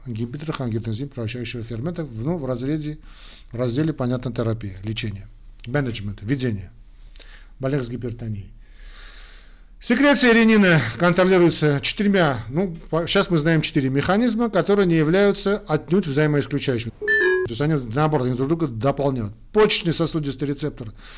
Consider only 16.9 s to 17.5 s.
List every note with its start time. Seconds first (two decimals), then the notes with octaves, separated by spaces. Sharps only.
17.02 G#4
17.08 A6
17.20 F#4 G#6